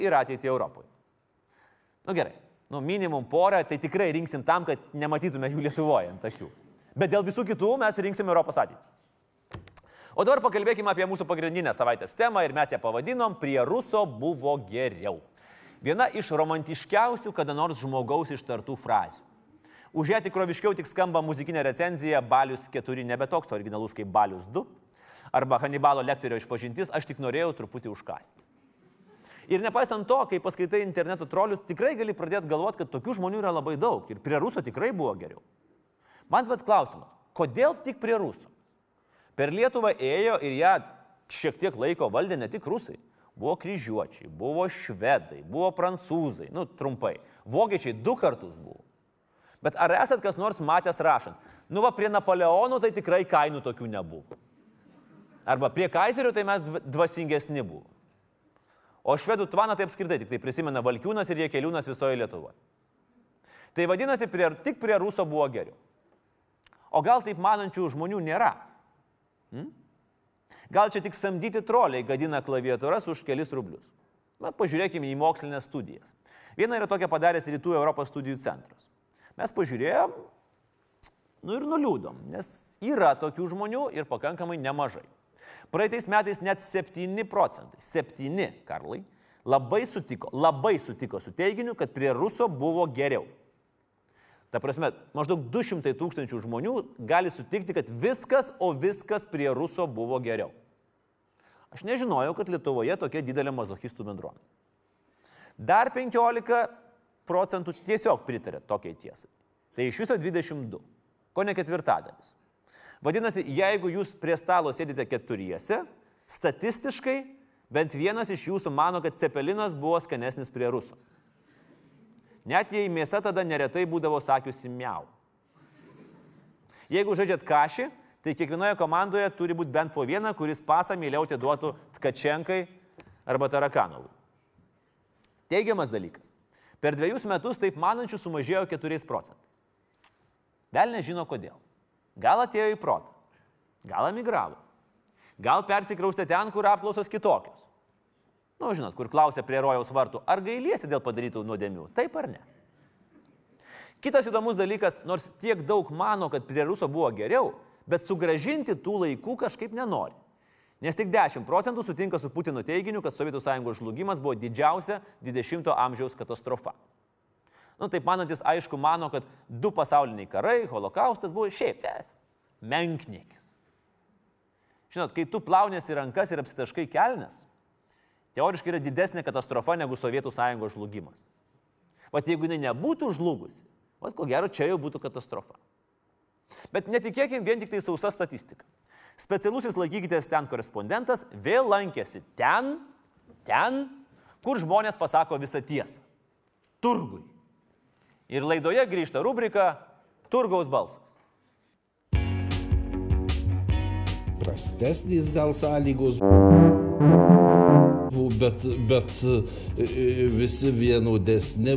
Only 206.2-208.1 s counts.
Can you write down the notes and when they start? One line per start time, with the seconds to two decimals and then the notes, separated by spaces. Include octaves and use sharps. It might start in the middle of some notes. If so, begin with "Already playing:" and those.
Already playing: G2
206.31 F2
206.50 E3
207.00 D3
207.09 F2 E3
207.29 F3
207.48 E3
207.68 D3